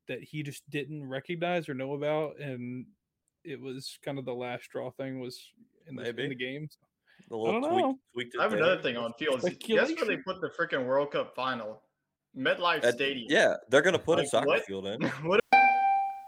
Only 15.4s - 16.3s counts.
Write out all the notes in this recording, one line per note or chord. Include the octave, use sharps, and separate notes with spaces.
G5